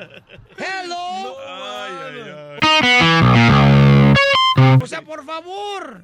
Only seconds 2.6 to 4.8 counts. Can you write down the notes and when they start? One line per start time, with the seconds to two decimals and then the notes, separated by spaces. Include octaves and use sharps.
2.63 D#4
2.83 B3
3.01 E3
3.22 B1
3.35 A#2
3.49 C#2
4.16 C#5
4.35 C6
4.58 C3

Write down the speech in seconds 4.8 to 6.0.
O sea, por favor.